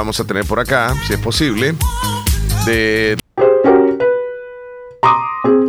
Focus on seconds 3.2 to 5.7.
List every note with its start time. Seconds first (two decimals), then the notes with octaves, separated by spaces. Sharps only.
3.38 G4 G#4 C5
3.64 C#4 F#4 G4 A#4
4.00 B4
5.03 A#5 C6 D6 D#6
5.44 C4 G#4